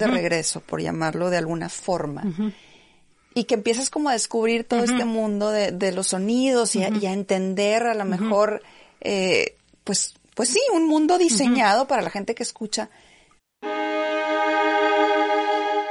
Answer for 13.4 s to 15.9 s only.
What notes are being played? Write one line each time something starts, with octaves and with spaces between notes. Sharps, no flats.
D#4 G#4